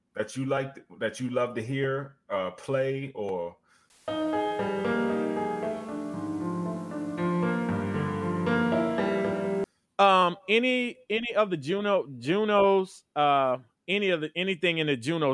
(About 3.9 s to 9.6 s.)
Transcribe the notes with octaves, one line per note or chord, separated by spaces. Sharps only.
D#4
G#4
G3
A#3
D#4
G#4
A3
D4
G#2
F3
A3
D4
F3
A#3
G2
D3
F3
A#3
E4
G3
G3